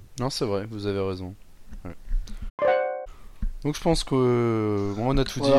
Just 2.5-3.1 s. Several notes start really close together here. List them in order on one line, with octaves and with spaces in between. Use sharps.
C6 D5 C5 F#5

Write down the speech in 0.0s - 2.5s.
Non, c'est vrai, vous avez raison. Ouais.